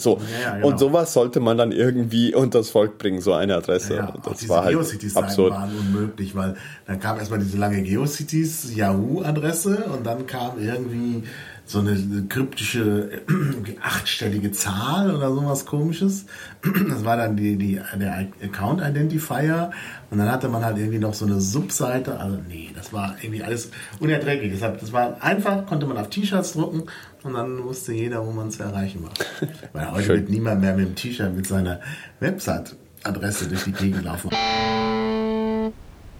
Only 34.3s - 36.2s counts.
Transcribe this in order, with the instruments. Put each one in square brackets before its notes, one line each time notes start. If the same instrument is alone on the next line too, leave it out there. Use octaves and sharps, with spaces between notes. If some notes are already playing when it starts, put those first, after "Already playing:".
[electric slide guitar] A3 G5